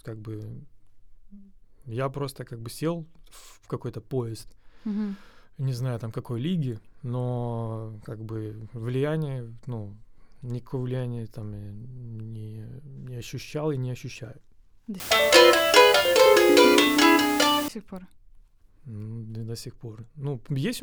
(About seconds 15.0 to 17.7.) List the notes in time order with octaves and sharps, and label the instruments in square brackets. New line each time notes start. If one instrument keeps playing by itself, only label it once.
[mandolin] A3 [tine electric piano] E5
[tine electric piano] D5
E5
[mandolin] C4 F4 B4
E4
G#4 B4
[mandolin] F4 [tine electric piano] D5
[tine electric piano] C5
[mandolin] A4 C5 [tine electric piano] B4
[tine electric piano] G#4
[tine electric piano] F4 [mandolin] G#4
[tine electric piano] D4
[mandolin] B4 D5 F5
[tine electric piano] C4
[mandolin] A3 [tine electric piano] D4
[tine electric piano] C4
[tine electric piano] D4 [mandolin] E4 G#4
[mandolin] G#4
D5 A5